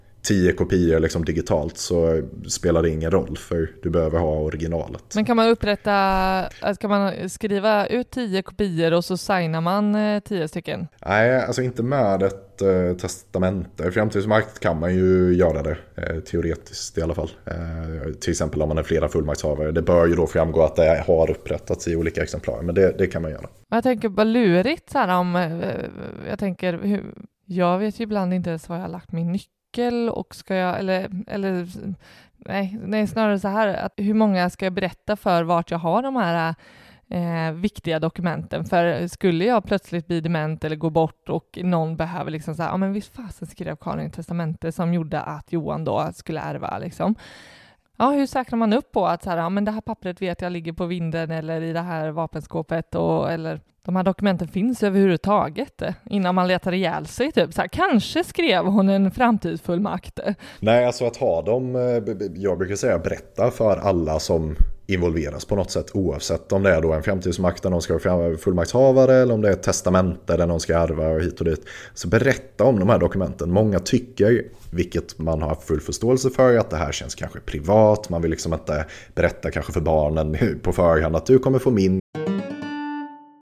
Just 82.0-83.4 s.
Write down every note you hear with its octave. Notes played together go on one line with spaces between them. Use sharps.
D#3
G3
C#4
D4
D4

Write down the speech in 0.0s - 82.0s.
tio kopior liksom digitalt så spelar det ingen roll för du behöver ha originalet. Men kan man upprätta, kan man skriva ut tio kopior och så signar man äh, tio stycken? Nej, alltså inte med ett eh, testamente. Framtidsmakt kan man ju göra det, eh, teoretiskt i alla fall. Eh, till exempel om man är flera fullmaktshavare. Det bör ju då framgå att det har upprättats i olika exemplar, men det, det kan man göra. Jag tänker bara lurigt så här om, jag tänker, hur, jag vet ju ibland inte ens var jag har lagt min nyckel nyckel och ska jag, eller, eller nej, nej, snarare så här, att hur många ska jag berätta för vart jag har de här eh, viktiga dokumenten. För skulle jag plötsligt bli dement eller gå bort och någon behöver liksom så här, ja men visst fasen skrev Karin ett testamente som gjorde att Johan då skulle ärva liksom. Ja, hur säkrar man upp på att så här, ja, men det här pappret vet jag ligger på vinden eller i det här vapenskåpet och, eller de här dokumenten finns överhuvudtaget innan man letar ihjäl sig. Typ. Så här, kanske skrev hon en framtidsfullmakt. Nej, alltså att ha dem, eh, jag brukar säga berätta för alla som involveras på något sätt oavsett om det är då en framtidsmakt där någon ska vara fullmaktshavare eller om det är ett testamente där någon ska ärva och hit och dit. Så berätta om de här dokumenten. Många tycker, vilket man har full förståelse för, att det här känns kanske privat. Man vill liksom inte berätta kanske för barnen på förhand att du kommer få min,